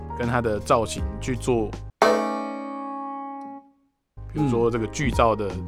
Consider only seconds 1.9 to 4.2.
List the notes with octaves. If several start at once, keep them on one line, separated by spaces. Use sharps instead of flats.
A3 C#4 D#4 B4 D5 E5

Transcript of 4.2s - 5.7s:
比如说这个剧照的